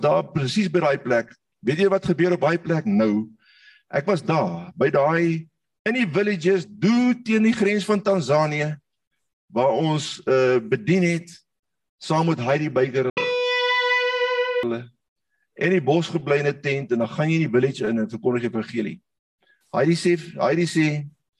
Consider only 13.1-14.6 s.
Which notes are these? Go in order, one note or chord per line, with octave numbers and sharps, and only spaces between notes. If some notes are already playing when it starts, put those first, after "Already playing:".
B4